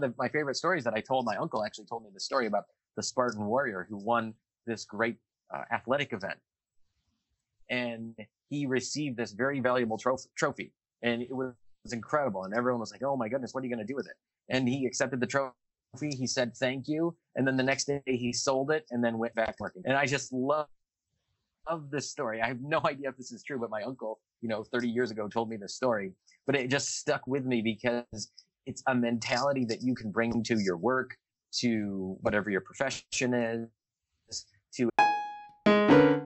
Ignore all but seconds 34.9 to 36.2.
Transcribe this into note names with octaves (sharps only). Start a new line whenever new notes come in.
G#5
G#3
D3 C#4 A#4 B4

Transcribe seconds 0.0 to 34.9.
of the, my favorite stories that I told my uncle actually told me the story about the Spartan warrior who won this great uh, athletic event. And he received this very valuable trophy, trophy. And it was was incredible. And everyone was like, Oh my goodness, what are you going to do with it? And he accepted the trophy. He said, thank you. And then the next day he sold it and then went back working. And I just love, love this story. I have no idea if this is true, but my uncle, you know, 30 years ago told me this story, but it just stuck with me because it's a mentality that you can bring to your work, to whatever your profession is, to